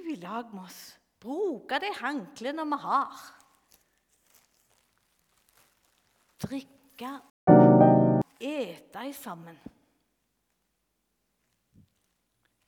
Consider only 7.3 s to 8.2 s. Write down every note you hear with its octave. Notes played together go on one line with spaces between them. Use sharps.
C3 D#3 F#3 A#3 D4 D5 F#5
D#5 G5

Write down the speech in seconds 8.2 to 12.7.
ete sammen.